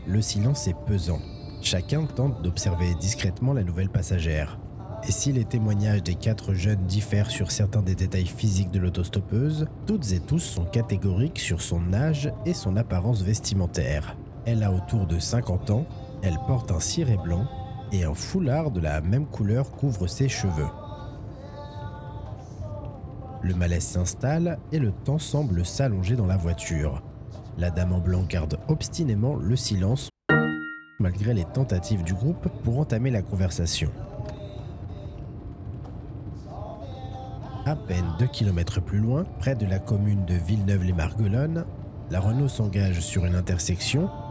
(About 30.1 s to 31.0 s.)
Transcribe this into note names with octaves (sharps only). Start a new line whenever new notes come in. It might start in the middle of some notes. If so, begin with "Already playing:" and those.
D#3 A#3 D#4 F6 A#6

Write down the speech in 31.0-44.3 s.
malgré les tentatives du groupe pour entamer la conversation. À peine deux kilomètres plus loin, près de la commune de Villeneuve-les-Marguelones, la Renault s'engage sur une intersection